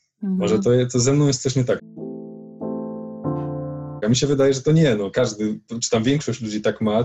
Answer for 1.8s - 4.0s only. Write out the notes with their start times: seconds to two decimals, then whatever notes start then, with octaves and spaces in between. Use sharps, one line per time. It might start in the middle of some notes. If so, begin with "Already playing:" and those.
Already playing: E3 A3
1.96 E3 A3 C4 G4
2.60 E3 A3 C4 G4
3.24 F2 D3 F3 C4 F4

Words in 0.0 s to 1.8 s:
Mhm. Może to, to ze mną jest coś nie tak.